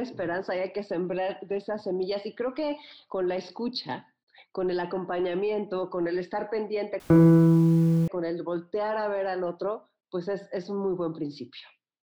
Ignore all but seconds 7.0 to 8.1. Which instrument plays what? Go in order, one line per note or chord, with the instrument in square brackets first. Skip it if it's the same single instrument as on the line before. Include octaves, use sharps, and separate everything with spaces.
[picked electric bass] E3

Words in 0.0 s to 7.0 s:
esperanza y hay que sembrar de esas semillas. Y creo que con la escucha, con el acompañamiento, con el estar pendiente,